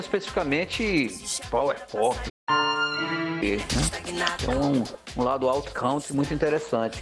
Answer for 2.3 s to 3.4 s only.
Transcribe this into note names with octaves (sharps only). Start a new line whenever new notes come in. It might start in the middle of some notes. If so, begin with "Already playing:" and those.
D3 A#5 C6 D6 F6 A6
E3 E4